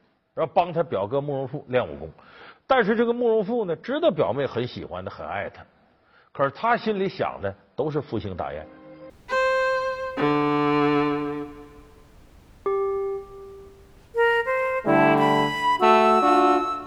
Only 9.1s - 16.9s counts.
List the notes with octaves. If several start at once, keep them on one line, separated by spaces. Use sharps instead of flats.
C5
D3
G4
A#4
C5
D3 G3 A3 E4
B5
A3 F#4 E6
D4 F4 F#4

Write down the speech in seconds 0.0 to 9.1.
然后帮他表哥慕容复练武功。但是这个慕容复呢，知道表妹很喜欢他，很爱他，可是他心里想的都是复兴大燕，